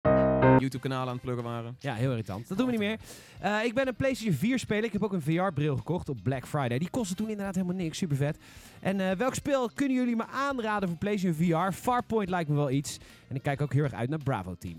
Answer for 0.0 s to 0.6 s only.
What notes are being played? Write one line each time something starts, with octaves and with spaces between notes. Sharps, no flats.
C2 D#5
C3 C5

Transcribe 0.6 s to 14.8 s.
YouTube-kanaal aan het pluggen waren. Ja, heel irritant. Dat doen we niet meer. Ik ben een PlayStation 4 speler. Ik heb ook een VR-bril gekocht op Black Friday. Die kostte toen inderdaad helemaal niks. Super vet. En welk spel kunnen jullie me aanraden voor PlayStation VR? Farpoint lijkt me wel iets. En ik kijk ook heel erg uit naar Bravo Team.